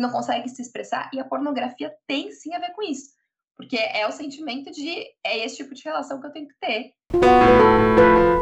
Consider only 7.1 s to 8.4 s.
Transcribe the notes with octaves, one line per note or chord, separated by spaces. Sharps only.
F4
B3 F#4
A2
B4
A2 A4
A2
F3 B4
F3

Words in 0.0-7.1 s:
não conseguem se expressar, e a pornografia tem sim a ver com isso, porque é o sentimento de é esse tipo de relação que eu tenho que ter,